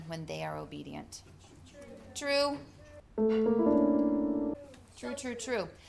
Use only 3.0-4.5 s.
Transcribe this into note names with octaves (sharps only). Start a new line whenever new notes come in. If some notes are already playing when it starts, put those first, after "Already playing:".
A3
A#3
E4
D4
C#4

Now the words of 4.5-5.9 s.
True, true, true.